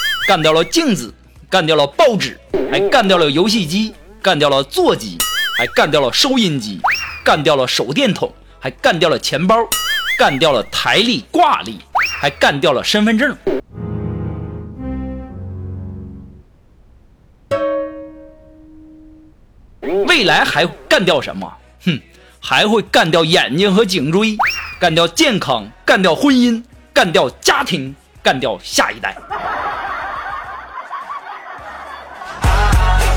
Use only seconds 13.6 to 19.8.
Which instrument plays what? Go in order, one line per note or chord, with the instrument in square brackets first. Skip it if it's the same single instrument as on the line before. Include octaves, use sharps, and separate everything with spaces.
[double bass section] A1 E2 A#2 D#3 F3 G#3
C2 C4
C#2 F#2
[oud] D#4 C#5 E5